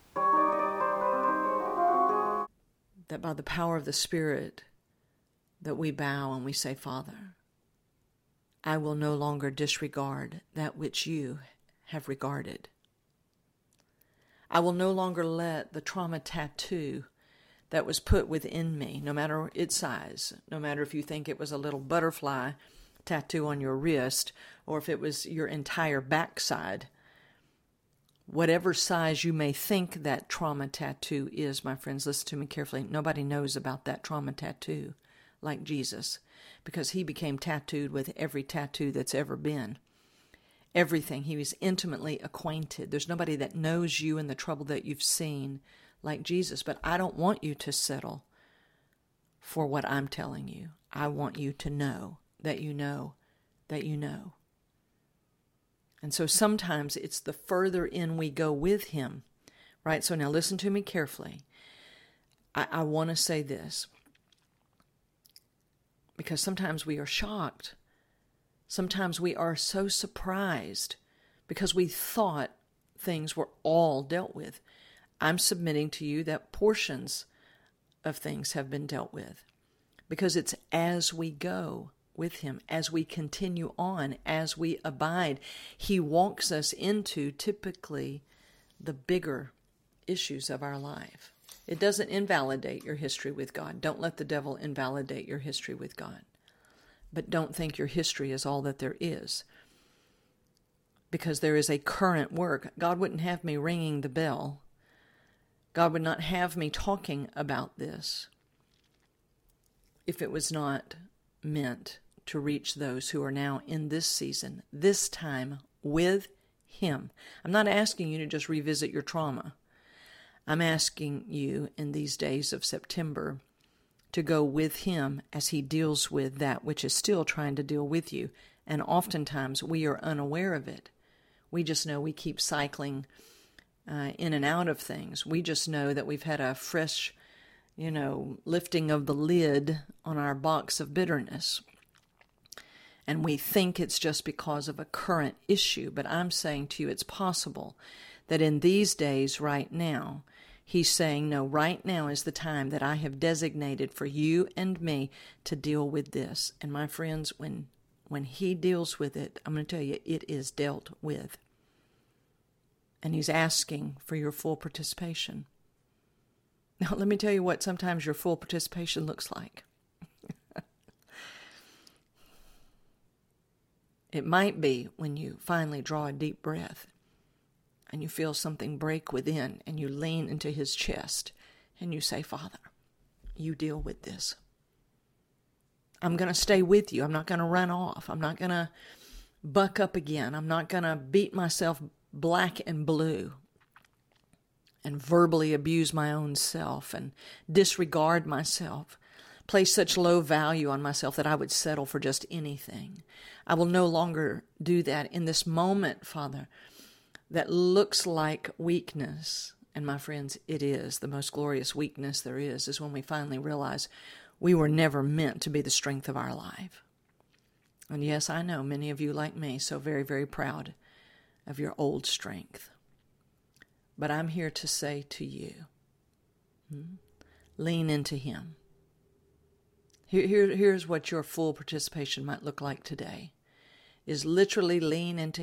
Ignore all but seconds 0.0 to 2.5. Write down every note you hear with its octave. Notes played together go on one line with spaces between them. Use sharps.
G3 C#5
D#4 D5
D#4 D#5
D5
G3
G3 C5
G3
B4
C4
D#4 C5
G#3 C#5
G#3 F#4
G4
G#3 F4
C4 F#4
G#3 G#4
G#3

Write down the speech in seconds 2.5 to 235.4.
that by the power of the Spirit that we bow and we say, Father, I will no longer disregard that which you have regarded. I will no longer let the trauma tattoo that was put within me, no matter its size, no matter if you think it was a little butterfly tattoo on your wrist or if it was your entire backside, whatever size you may think that trauma tattoo is, my friends, listen to me carefully. Nobody knows about that trauma tattoo like Jesus because he became tattooed with every tattoo that's ever been. Everything. He was intimately acquainted. There's nobody that knows you and the trouble that you've seen like Jesus. But I don't want you to settle for what I'm telling you. I want you to know that you know that you know. And so sometimes it's the further in we go with Him, right? So now listen to me carefully. I, I want to say this because sometimes we are shocked. Sometimes we are so surprised because we thought things were all dealt with. I'm submitting to you that portions of things have been dealt with because it's as we go with him as we continue on, as we abide. He walks us into typically the bigger issues of our life. It doesn't invalidate your history with God. Don't let the devil invalidate your history with God. But don't think your history is all that there is. Because there is a current work. God wouldn't have me ringing the bell. God would not have me talking about this if it was not meant to reach those who are now in this season, this time with Him. I'm not asking you to just revisit your trauma. I'm asking you in these days of September to go with Him as He deals with that which is still trying to deal with you. And oftentimes we are unaware of it. We just know we keep cycling uh, in and out of things. We just know that we've had a fresh, you know, lifting of the lid on our box of bitterness and we think it's just because of a current issue. But I'm saying to you, it's possible that in these days, right now, he's saying, no, right now is the time that I have designated for you and me to deal with this. And my friends, when when He deals with it, I'm going to tell you, it is dealt with. And He's asking for your full participation. Now, let me tell you what sometimes your full participation looks like. It might be when you finally draw a deep breath and you feel something break within and you lean into his chest and you say, Father, you deal with this. I'm going to stay with you. I'm not going to run off. I'm not going to buck up again. I'm not going to beat myself black and blue and verbally abuse my own self and disregard myself, place such low value on myself that I would settle for just anything. I will no longer do that in this moment, Father that looks like weakness. And my friends, it is the most glorious weakness there is, is when we finally realize we were never meant to be the strength of our life. And yes, I know many of you, like me, so very, very proud of your old strength. But I'm here to say to you hmm, lean into Him. Here, here, here's what your full participation might look like today is literally lean into